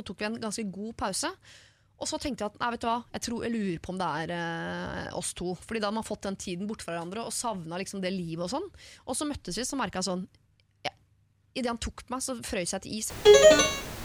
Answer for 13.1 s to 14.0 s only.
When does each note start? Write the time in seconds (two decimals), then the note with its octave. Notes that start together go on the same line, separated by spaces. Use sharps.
13.25 G#4
13.34 C#5
13.42 D#5
13.51 D4
13.59 C#5